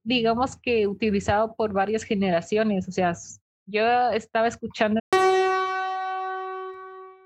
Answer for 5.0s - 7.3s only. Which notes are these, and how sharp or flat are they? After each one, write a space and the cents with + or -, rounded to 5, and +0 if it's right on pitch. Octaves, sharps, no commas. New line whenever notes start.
F#4 +30